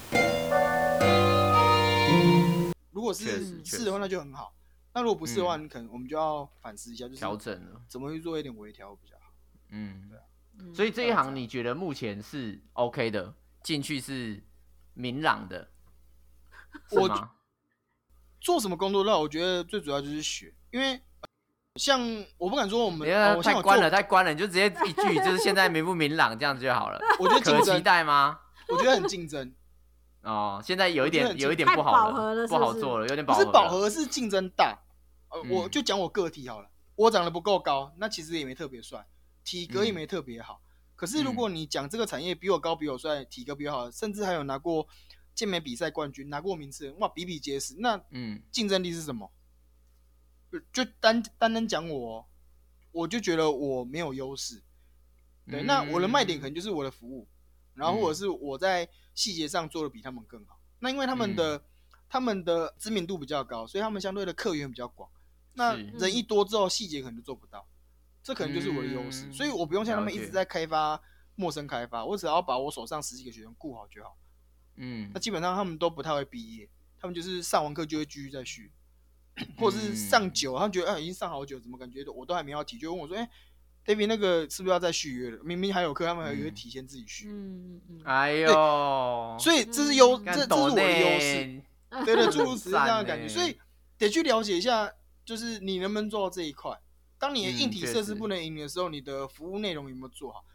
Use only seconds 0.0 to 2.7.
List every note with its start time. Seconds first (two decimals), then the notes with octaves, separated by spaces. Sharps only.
0.12 E2 F5
0.51 C#5 D5 F#5 A5
1.01 G2 F4 D#6
1.52 F4 A#4
2.07 D3 E3 F3 B5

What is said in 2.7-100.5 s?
如果是是的话，那就很好。那如果不是的话，嗯。你可能我们就要反思一下，就是调整了，怎么去做一点微调比较好。嗯，嗯。所以这一行你觉得目前是 OK 的，进去是 明朗的，是我吗？做什么工作的话，我觉得最主要就是学，因为呃像我不敢说我们，你看哦我像我做太关了，太关了，你就直接一句 就是现在明不明朗这样子就好了。我觉得竞可期，待吗？我觉得很竞争，哦，现在有一点有一点不好了是不是不好做了，有点不是饱和了。饱和，是竞争大。呃，嗯我就讲我个体好了，我长得不够高，那其实也没特别帅，体格也嗯没特别好。可是如果你讲这个产业比我高、比我帅、体格比我好，甚至还有拿过健美比赛冠军、拿过名次，哇，比比皆是。那嗯竞争力是什么？就就单单单讲我哦，我就觉得我没有优势。对，嗯那我的卖点可能就是我的服务，然后嗯或者是我在细节上做的比他们更好。那因为他们嗯的、他们的知名度比较高，所以他们相对的客源比较广。那人一多之后，细节可能就做不到，这可能就是我的优势。嗯所以我不用像他们一直在开发陌生开发，我只要把我手上十几个学生顾好就好。嗯那基本上他们都不太会毕业，他们就是上完课就会继续再续，或者是上久，他们觉得哎、已经上好久，怎么感觉我都还没要提，就问我说，哎、d a v i d 那个是不是要再续约了？明明还有课，他们还以为嗯。提前自己续，嗯嗯嗯，哎呦，所以这是优，嗯。这这是我的优势，对对，诸如此类这样的感觉， 所以得去了解一下，就是你能不能做到这一块。当你的硬体设施不能赢你的时候，你的服务内容有没有做好？